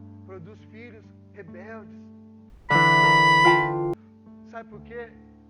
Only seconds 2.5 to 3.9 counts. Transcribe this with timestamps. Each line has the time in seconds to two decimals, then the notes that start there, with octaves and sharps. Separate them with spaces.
2.70 D3 E3 B5
3.04 A#4
3.45 F4 G5 A5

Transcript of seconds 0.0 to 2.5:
produz filhos rebeldes.